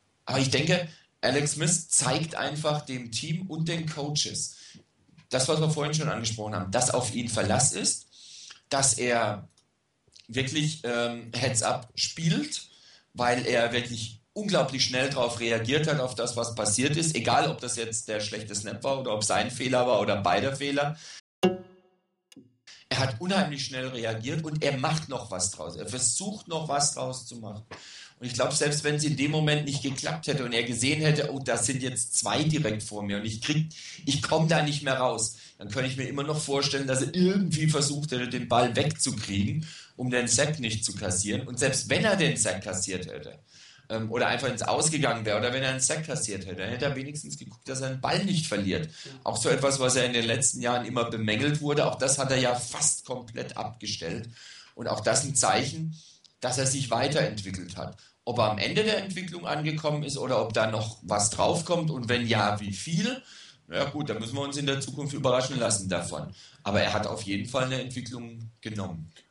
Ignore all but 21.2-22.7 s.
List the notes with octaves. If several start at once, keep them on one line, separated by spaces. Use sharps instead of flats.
F#3